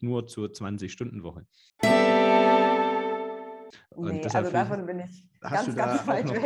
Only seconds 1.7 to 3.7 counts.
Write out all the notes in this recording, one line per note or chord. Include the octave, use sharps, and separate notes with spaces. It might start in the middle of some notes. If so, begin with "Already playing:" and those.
G3 B3 C4 A4 E5